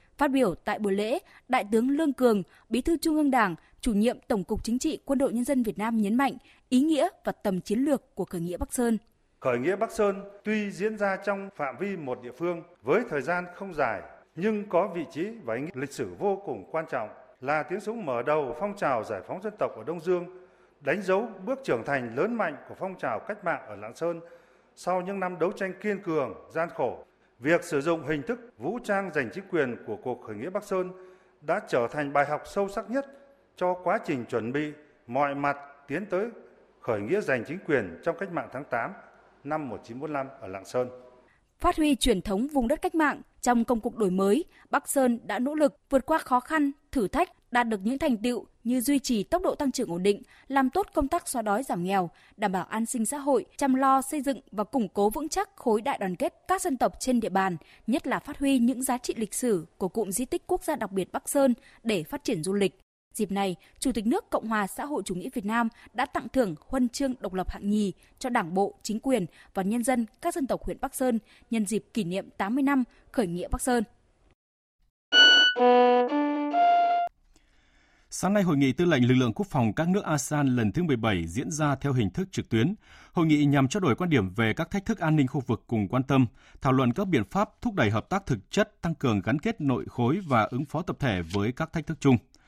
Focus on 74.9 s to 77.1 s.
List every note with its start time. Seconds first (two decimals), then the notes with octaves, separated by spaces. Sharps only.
75.14 F#6
75.58 B3
76.11 D4
76.53 F5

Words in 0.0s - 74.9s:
Phát biểu tại buổi lễ, Đại tướng Lương Cường, Bí thư Trung ương Đảng, chủ nhiệm Tổng cục Chính trị Quân đội Nhân dân Việt Nam nhấn mạnh ý nghĩa và tầm chiến lược của khởi nghĩa Bắc Sơn. Khởi nghĩa Bắc Sơn tuy diễn ra trong phạm vi một địa phương với thời gian không dài nhưng có vị trí và ý nghĩa lịch sử vô cùng quan trọng là tiếng súng mở đầu phong trào giải phóng dân tộc ở Đông Dương đánh dấu bước trưởng thành lớn mạnh của phong trào cách mạng ở Lạng Sơn sau những năm đấu tranh kiên cường, gian khổ. Việc sử dụng hình thức vũ trang giành chính quyền của cuộc khởi nghĩa Bắc Sơn đã trở thành bài học sâu sắc nhất cho quá trình chuẩn bị mọi mặt tiến tới khởi nghĩa giành chính quyền trong cách mạng tháng 8 năm 1945 ở Lạng Sơn. Phát huy truyền thống vùng đất cách mạng trong công cuộc đổi mới, Bắc Sơn đã nỗ lực vượt qua khó khăn, thử thách, đạt được những thành tựu như duy trì tốc độ tăng trưởng ổn định, làm tốt công tác xóa đói giảm nghèo, đảm bảo an sinh xã hội, chăm lo xây dựng và củng cố vững chắc khối đại đoàn kết các dân tộc trên địa bàn, nhất là phát huy những giá trị lịch sử của cụm di tích quốc gia đặc biệt Bắc Sơn để phát triển du lịch. Dịp này, Chủ tịch nước Cộng hòa xã hội chủ nghĩa Việt Nam đã tặng thưởng huân chương độc lập hạng nhì cho Đảng bộ, chính quyền và nhân dân các dân tộc huyện Bắc Sơn nhân dịp kỷ niệm 80 năm khởi nghĩa Bắc Sơn.